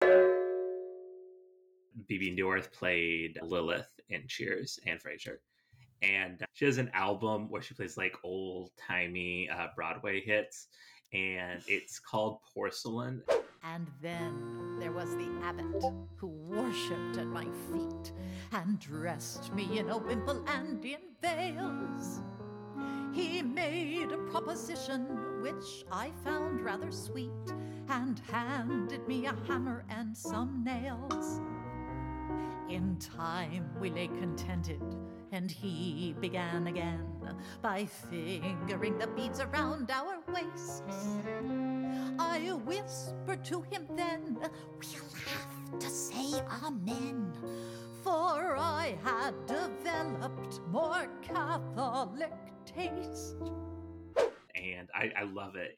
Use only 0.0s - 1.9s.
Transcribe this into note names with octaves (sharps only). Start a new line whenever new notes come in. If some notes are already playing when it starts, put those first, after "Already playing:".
F#4 G#4 A#4 C#5 D#5 F5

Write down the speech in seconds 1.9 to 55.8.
Bebe Neuwirth played Lilith in Cheers and Frasier. And she has an album where she plays like old timey uh, Broadway hits. And it's called Porcelain. And then there was the abbot who worshipped at my feet and dressed me in a wimple and in veils. He made a proposition which I found rather sweet and handed me a hammer and some nails. In time we lay contented, and he began again by fingering the beads around our waists. I whispered to him then, We'll have to say Amen, for I had developed more Catholic taste. And I, I love it.